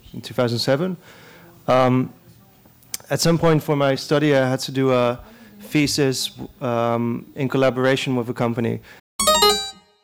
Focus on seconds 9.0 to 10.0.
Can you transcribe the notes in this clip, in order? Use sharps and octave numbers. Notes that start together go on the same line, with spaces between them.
C#6
D#5
A#5
G#4
G5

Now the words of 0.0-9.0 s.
in 2007. Um, at some point for my study, I had to do a thesis um, in collaboration with a company,